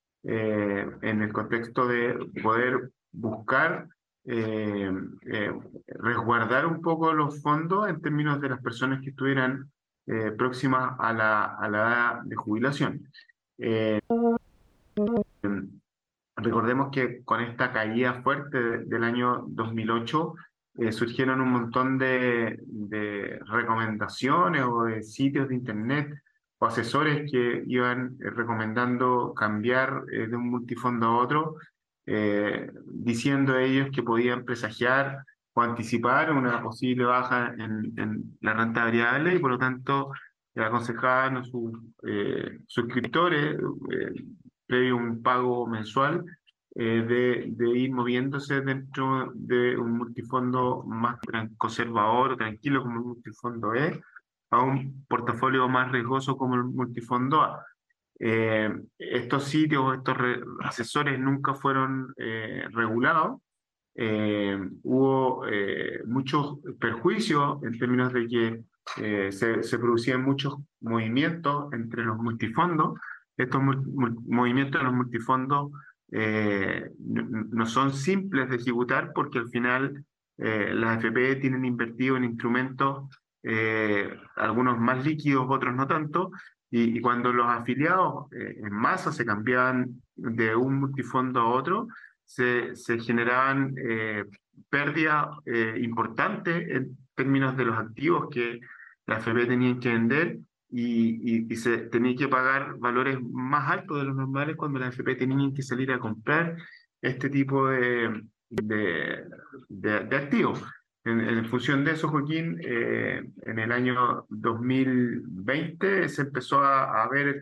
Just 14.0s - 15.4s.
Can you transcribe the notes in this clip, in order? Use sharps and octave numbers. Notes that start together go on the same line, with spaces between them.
A#3
G#3
A#3
G#3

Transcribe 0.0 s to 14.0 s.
en el contexto de poder buscar resguardar un poco los fondos en términos de las personas que estuvieran próximas a la, a la edad de jubilación.